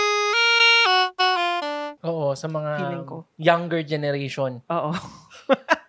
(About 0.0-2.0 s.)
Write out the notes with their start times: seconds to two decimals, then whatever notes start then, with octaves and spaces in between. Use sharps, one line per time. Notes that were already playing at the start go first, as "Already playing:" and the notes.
Already playing: G#4
0.34 A#4
0.60 A#4
0.86 F#4
1.19 F#4
1.37 F4
1.62 D4